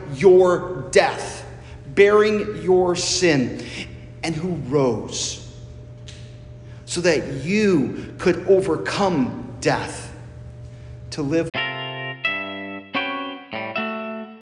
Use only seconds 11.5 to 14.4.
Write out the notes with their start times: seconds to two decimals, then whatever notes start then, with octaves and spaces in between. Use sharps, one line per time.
11.55 C3 F4 A4 A#4
12.25 G2 E5
12.95 C4 C#4 F#4 B4 C#5 G5
13.53 A2 G3
13.76 A3 F#4 E5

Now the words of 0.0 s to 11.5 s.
your death, bearing your sin. and who rose so that you could overcome death to live